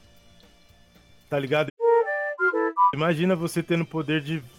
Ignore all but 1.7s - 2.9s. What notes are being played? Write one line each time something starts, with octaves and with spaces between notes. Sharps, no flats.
A4 A#4 A#5
D5 G5
F#4 C6 F6
E4 A4 B4
B5 D6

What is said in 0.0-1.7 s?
Tá ligado?